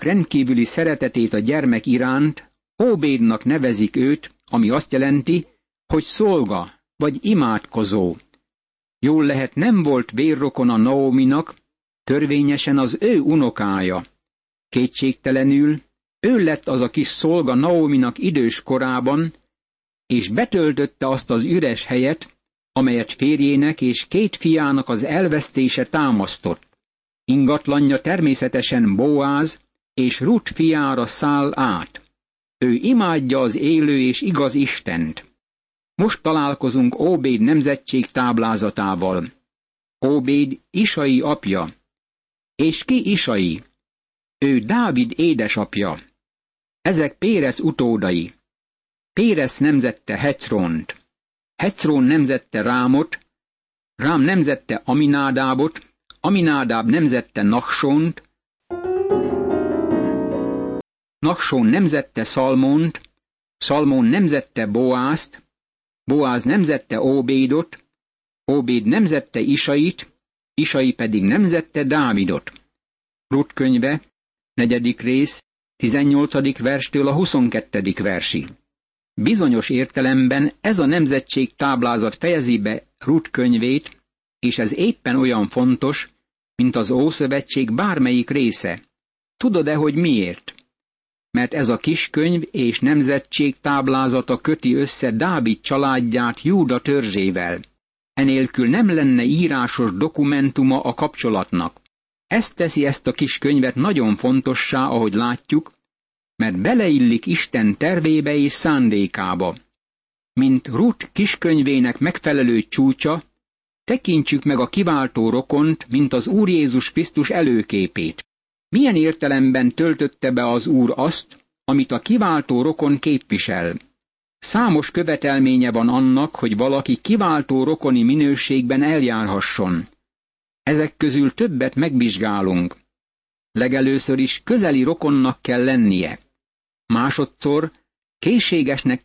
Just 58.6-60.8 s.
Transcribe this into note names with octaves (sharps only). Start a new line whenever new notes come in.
F4
F#4
G4
E1 E2 C3 F#4 G#4
F4 G4
F#4
D#4 F4
D4 E4
C2 B2 F#3 A3 C#4 D#4
B3 C#4